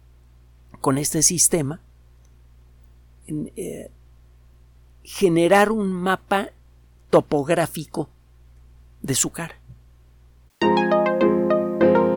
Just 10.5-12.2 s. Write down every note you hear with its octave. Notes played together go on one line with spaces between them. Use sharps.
F3 G#3 C4 A#5
G#5
D#5
C5
F3 G#3 C4 C5
D#5
F3 G#3 C4 C5
A#4